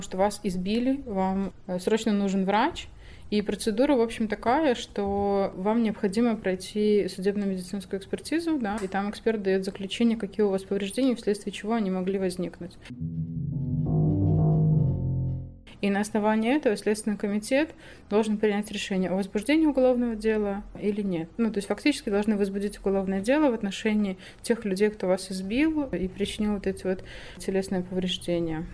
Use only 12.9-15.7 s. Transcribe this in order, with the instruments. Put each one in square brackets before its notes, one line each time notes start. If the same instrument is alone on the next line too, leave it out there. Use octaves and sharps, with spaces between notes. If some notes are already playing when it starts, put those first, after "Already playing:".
Already playing: [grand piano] B2
E2
E2
F#1
B2
G#1
G#1
G2
G#1
G#1
G#1
F1
F1